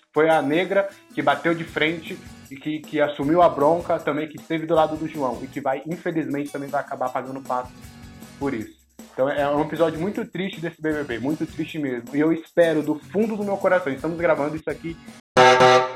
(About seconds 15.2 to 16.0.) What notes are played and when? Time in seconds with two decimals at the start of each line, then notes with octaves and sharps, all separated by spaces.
15.37 B2
15.60 B2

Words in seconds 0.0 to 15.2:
Foi a negra que bateu de frente que, que assumiu a bronca também, que esteve do lado do João e que vai, infelizmente, também vai acabar pagando passo por isso. Então é um episódio muito triste desse BBB, muito triste mesmo. E eu espero do fundo do meu coração, estamos gravando isso aqui